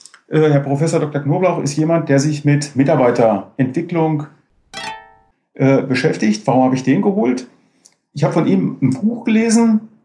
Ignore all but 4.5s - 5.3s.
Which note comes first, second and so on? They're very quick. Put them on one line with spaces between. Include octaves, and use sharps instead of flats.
G5 E5 A#5 A5 A4